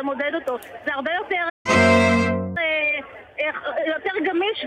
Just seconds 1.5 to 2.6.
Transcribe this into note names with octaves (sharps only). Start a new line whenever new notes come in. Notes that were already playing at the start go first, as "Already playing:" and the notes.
F#2 A#3 C5 E5